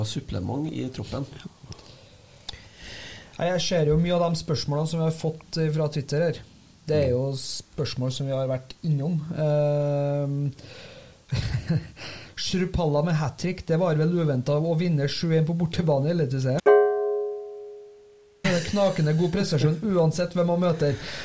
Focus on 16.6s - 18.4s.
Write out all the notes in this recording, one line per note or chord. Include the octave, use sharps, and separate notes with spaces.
G#4 C#5 E5 F#5 C6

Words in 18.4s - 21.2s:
Det er Knakende god prestasjon uansett hvem man møter.